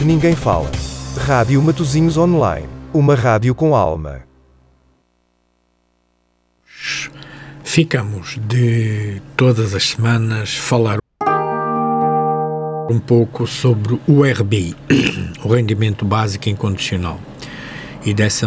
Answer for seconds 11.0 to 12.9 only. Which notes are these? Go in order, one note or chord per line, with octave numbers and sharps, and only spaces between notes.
G#4
D#3 G4
A#3
D#3
D#3